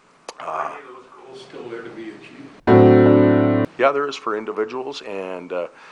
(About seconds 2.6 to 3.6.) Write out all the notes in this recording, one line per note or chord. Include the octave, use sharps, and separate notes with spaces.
A2 F#3 C4 D4 F#4
D4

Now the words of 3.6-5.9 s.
Yeah, there is for individuals and uh,